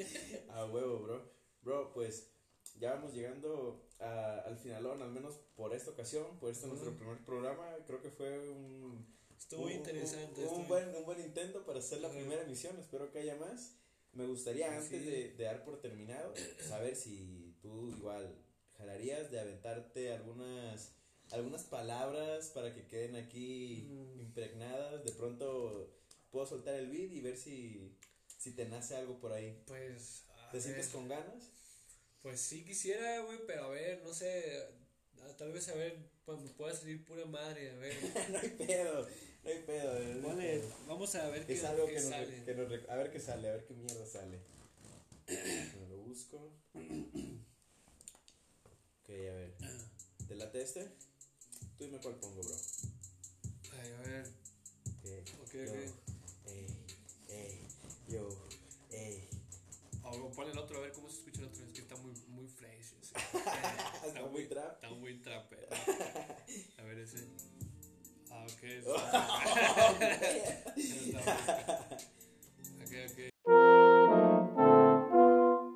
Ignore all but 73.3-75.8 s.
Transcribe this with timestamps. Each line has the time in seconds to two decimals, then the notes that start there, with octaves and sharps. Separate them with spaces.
73.48 F3 C4 A#4
74.08 F3 F#3 A3 A#3 D#4
74.57 A#2 D3 A3 C4 A4
75.11 B3 F4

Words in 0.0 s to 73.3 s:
A huevo, bro. Bro, pues ya vamos llegando a- al finalón, al menos por esta ocasión, por este nuestro primer programa. Creo que fue un, Estuvo un- interesante. Un, un estuvo- buen, un buen intento para hacer la primera emisión. Espero que haya más. Me gustaría, antes de, de dar por terminado, saber si tú igual jalarías de aventarte algunas algunas palabras para que queden aquí Mm. impregnadas. De pronto puedo soltar el beat y ver si, si te nace algo por ahí. Pues. ¿Te sientes con ganas? Pues sí quisiera, güey, pero a ver, no sé. a- Tal vez a ver, pues me pueda salir pura madre, a ver. no hay pedo, no hay pedo. no hay Vale, pedo. vamos a ver qué, algo qué que nos, sale. que nos A ver qué sale, a ver qué mierda sale. Me lo busco. Ok, a ver. ¿Te late este? Tú dime cuál pongo, bro. Ay, a ver. Ok, Ok, yo, ok. Ey, ey, yo, ey. O pon el otro, a ver cómo se escucha el otro. Es que está muy, muy fresh. ese. Está muy trap. Está muy trap. eh. A ver ese. Ah, ok. Está ok, ok.